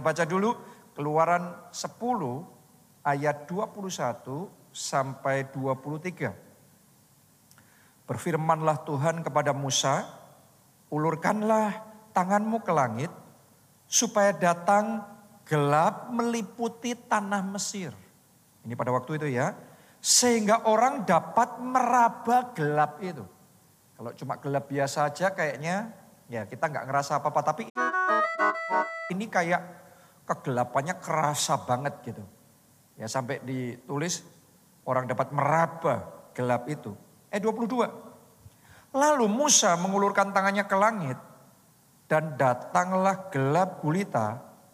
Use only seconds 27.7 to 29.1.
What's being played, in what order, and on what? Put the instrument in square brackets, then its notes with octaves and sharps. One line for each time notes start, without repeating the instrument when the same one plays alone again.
[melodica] B3 E4 F#4
F#4
A3 E4 D#5
E5
G#3 D#4 F#4 E5
E5
F#3 A3 D#4 F#4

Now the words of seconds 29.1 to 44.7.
ini kayak kegelapannya kerasa banget gitu. Ya sampai ditulis orang dapat meraba gelap itu. Eh 22. Lalu Musa mengulurkan tangannya ke langit dan datanglah gelap gulita